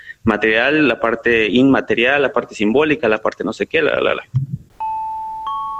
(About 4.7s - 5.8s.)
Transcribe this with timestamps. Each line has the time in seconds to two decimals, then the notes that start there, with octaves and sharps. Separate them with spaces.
4.80 A5
5.47 C#6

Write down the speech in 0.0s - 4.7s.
material, la parte inmaterial, la parte simbólica, la parte no sé qué, la, la, la.